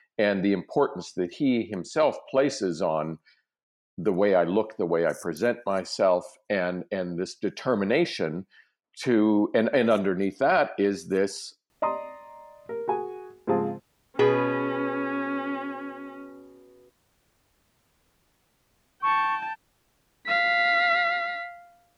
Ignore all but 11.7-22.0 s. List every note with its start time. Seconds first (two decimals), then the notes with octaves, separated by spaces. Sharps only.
11.82 D5 D#5 A#5 C6 D#6
12.69 A#4
12.88 F#4 G#4 G#5
13.47 G#2 C#3 F3 C4 G#4 A5
14.19 B2 C#4 G#4 B4
19.02 G5 A5 C#6
20.27 F5 B6